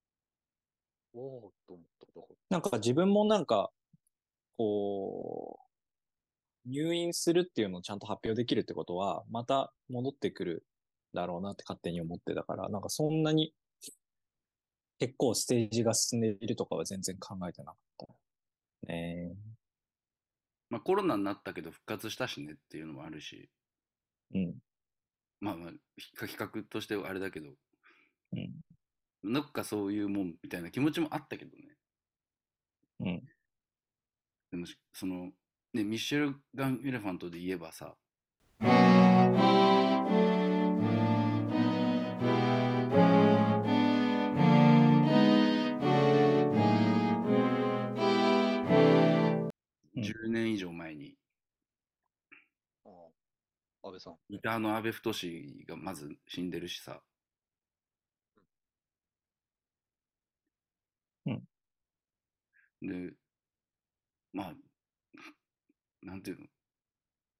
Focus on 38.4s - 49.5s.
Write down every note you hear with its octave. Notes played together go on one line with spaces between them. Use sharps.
B2 F#3 A#3 C#4 F#4
G3 C4 E4 G4
F#3 A3 D4
A2 F3 A#3 D4
A#2 F#3 B3 D#4
B2 G#3 B3 E4 G4
A2 F3 G#3 C#4
G#3 B3 D4
D3 F3 A#3 D4
G#3 B3 D#4
C#3 F3 A3 D4 F#4
A2 F#3 A#3 D#4 G#4
B2 G#3 C4
G#3 B3 E4 G4
C3 E3 A3 D4 G4